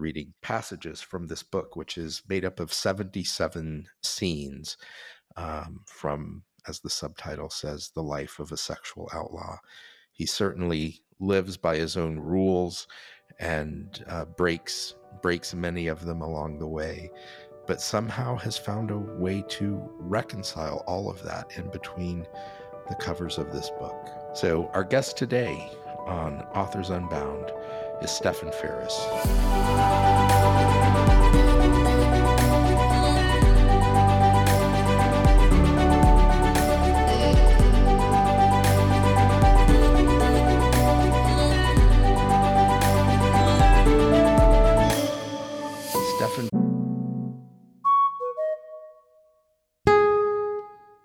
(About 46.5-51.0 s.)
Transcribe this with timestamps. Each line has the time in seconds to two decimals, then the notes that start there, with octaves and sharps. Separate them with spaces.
46.52 C3 F#3 G3 A3 B3
47.85 C#6
48.20 B4
48.37 D#5
49.87 G#4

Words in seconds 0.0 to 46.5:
reading passages from this book, which is made up of 77 scenes um, from, as the subtitle says, The Life of a Sexual Outlaw. He certainly lives by his own rules and uh, breaks breaks many of them along the way but somehow has found a way to reconcile all of that in between the covers of this book. So, our guest today on Authors Unbound is Stephan Ferris. Stephan